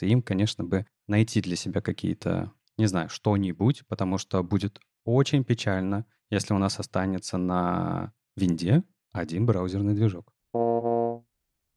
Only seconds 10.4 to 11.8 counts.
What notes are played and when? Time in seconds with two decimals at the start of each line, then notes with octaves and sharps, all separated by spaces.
10.54 A#2
10.82 A#2